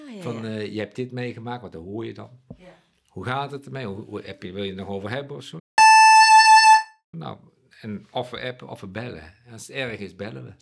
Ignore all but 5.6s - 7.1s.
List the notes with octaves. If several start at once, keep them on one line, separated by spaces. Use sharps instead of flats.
A5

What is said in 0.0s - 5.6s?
ja. Van, eh, je hebt dit meegemaakt, wat hoor je dan. ja. Hoe gaat het ermee? Hoe, hoe, heb je, wil je het nog over hebben of zo?